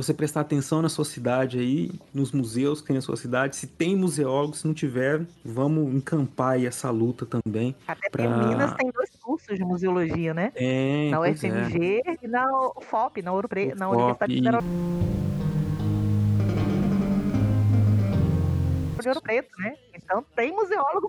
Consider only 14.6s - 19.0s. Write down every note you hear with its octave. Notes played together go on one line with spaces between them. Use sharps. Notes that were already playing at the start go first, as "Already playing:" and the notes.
Already playing: D3 F3
G2 D3
D#3
G#2
G3
F3
G2 D3 D#3
F3
A#3
G#3
G3
G#3
G#2 C4
A#3
G#3
G3
F2 C3 D#3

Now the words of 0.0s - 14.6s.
você prestar atenção na sua cidade aí, nos museus que tem na sua cidade. Se tem museólogo, se não tiver, vamos encampar aí essa luta também. Até pra... porque Minas tem dois cursos de museologia, né? É, na UFMG é. e na FOP, na, Ouro Pre... na Universidade Federal